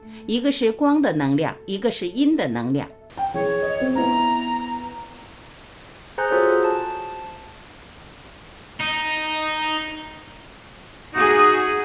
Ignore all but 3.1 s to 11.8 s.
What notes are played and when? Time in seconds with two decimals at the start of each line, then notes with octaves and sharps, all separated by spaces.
3.17 G5
3.34 E3 G#4 C#5
3.62 D#5
3.81 C4
3.95 B3 E4 A#5
6.18 G#4 C5 G#5 A#5 F#6 G6
6.31 F4 F#4 G#4 A4 C5 C#5
6.64 A5
8.81 D#4
11.14 D#4 F#4 G#4